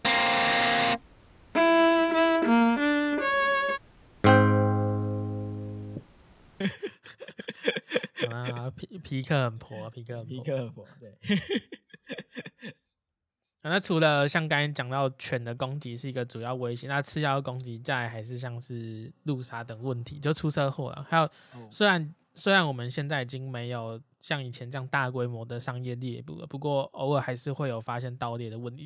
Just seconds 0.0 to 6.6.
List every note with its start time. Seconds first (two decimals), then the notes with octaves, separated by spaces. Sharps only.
0.05 A#3 C4
1.55 E4
2.14 E4
2.46 A#3
2.80 D4
3.21 C#5
4.24 G#2 C4 G5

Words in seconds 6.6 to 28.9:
啊，皮皮克很婆，皮克很皮克很婆，对。那除了像刚才讲到犬的攻击是一个主要威胁，那次要攻击再还是像是路杀等问题，就出车祸了。还有虽然。虽然我们现在已经没有像以前这样大规模的商业猎捕了，不过偶尔还是会有发现盗猎的问题。